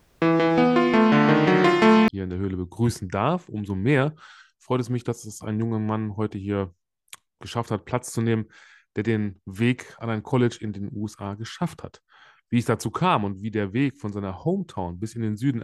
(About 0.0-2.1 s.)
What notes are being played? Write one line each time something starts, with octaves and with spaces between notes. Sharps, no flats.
E3
E3
B3
F4
A3
D3
D#3
F#3
F4
A3